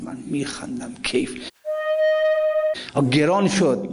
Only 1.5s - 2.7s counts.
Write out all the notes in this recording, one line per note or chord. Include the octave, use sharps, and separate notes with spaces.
D#5